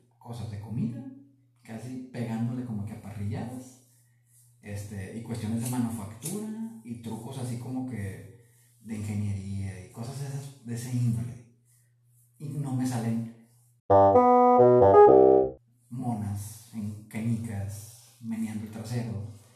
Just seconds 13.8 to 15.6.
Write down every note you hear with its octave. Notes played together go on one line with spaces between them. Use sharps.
G2
B3
B2
G2
G#4
C2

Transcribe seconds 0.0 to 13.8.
Cosas de comida, casi pegándole como que a parrilladas, este, y cuestiones de manufactura, y trucos así como que de ingeniería, y cosas esas de ese índole. Y no me salen